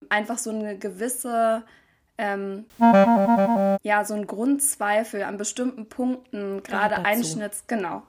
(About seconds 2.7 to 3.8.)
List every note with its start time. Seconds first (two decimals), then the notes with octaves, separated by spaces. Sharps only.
2.81 A#3
2.93 G3
3.06 A#3
3.17 G3
3.27 A#3
3.37 G3
3.47 A#3
3.56 G3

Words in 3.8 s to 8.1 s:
ja, so ein Grundzweifel an bestimmten Punkten, gerade Einschnitts, genau,